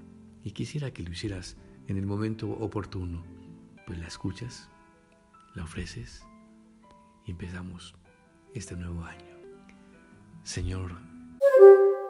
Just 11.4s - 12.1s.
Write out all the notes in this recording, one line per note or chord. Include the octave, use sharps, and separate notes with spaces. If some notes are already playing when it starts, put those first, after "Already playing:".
C#5
C5
G4